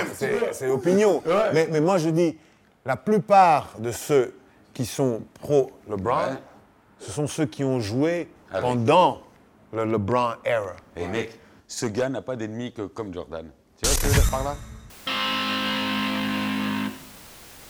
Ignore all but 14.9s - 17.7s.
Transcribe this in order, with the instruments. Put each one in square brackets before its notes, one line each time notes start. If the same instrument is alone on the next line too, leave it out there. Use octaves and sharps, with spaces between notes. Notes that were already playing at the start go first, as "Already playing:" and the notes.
[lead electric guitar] G#2 C4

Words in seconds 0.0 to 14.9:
C'est c'est l'opinion. Mais, mais moi, je dis, la plupart de ceux qui sont pro LeBron, Ouais. ce sont ceux qui ont joué Avec. pendant le LeBron era. Et mec, ce gars n'a pas d'ennemis que comme Jordan. Tu vois ce que je veux dire par là?